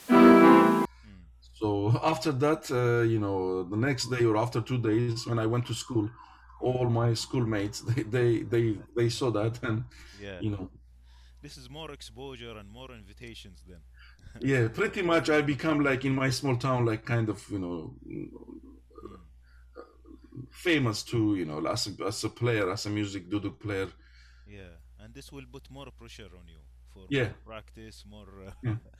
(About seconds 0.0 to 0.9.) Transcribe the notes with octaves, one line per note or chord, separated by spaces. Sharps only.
D#3 G3 B3 E4
E3 A3 C4